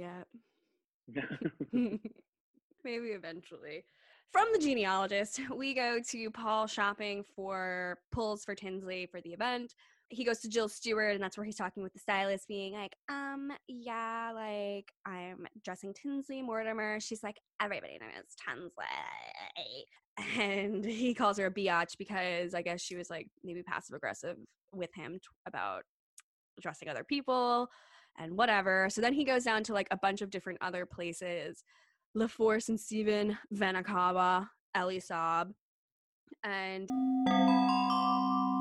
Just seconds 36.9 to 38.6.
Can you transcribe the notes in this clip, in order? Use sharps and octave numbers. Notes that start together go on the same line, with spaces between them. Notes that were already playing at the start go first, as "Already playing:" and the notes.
Already playing: C4 F#5
G3 C4 F#5
B5
C6
D6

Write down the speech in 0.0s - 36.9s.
yet. Maybe eventually. From the genealogist, we go to Paul shopping for pulls for Tinsley for the event. He goes to Jill Stuart, and that's where he's talking with the stylist, being like, um, yeah, like I'm dressing Tinsley Mortimer. She's like, everybody knows Tinsley. And he calls her a biatch because I guess she was like maybe passive aggressive with him t- about dressing other people and whatever. So then he goes down to like a bunch of different other places LaForce and Steven Vena Cava, Elie Saab, and